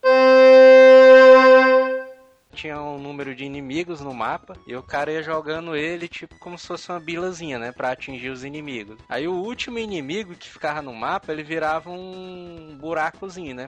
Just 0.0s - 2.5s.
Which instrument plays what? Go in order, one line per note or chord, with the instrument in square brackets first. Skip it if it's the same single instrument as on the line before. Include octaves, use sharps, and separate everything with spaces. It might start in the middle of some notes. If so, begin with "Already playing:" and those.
[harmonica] C4 C5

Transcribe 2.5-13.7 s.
Tinha um número de inimigos no mapa e o cara ia jogando ele, tipo, como se fosse uma bilazinha, né? Pra atingir os inimigos. Aí o último inimigo que ficava no mapa, ele virava um buracozinho, né?